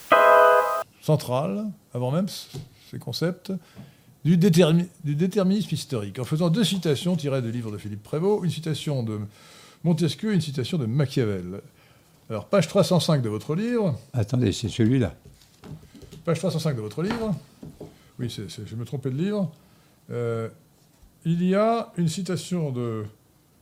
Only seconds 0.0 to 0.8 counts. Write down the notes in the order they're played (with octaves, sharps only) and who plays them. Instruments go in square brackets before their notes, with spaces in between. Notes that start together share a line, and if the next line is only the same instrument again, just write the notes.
[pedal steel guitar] G#4 B4 C5 D#5 E5